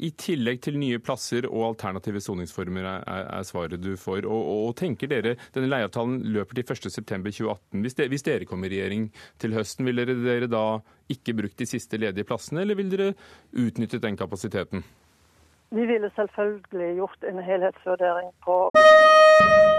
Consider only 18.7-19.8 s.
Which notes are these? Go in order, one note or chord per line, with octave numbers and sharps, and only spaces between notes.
D#5